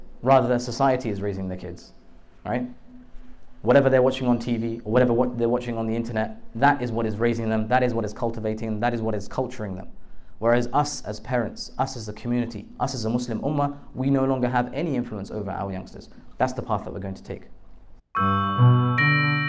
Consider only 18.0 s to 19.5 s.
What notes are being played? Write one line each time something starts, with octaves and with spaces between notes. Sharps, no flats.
G2 C#6 E6 G6
B2
D3 A#6 D7 F#7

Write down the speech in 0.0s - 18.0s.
rather society is raising their kids, right? Whatever they're watching on TV or whatever what they're watching on the internet, that is what is raising them, that is what is cultivating them, that is what is culturing them. Whereas us as parents, us as a community, us as a Muslim ummah, we no longer have any influence over our youngsters. That's the path that we're going to take.